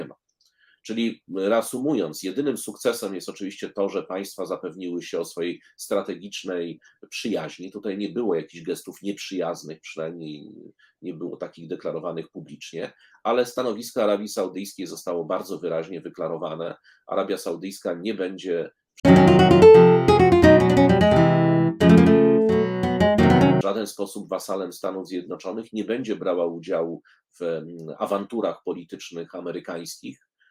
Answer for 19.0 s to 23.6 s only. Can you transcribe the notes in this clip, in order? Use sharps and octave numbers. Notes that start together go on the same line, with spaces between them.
C3 D#3 F#3 C#4
C#4
F4
F#4
F4
A4
C3 F3
G#4
F#4
F4
B2 F#3 D#4
C#4
D4
C#4
G3
G#3
C3 E3
C#3 F3 G#3
A3
A#3
A3
B2 F#3
B3
G#3
C3 D#3 F#3 A#3
B3
C#4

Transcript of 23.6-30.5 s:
żaden sposób wasalem Stanów Zjednoczonych, nie będzie brała udziału w awanturach politycznych amerykańskich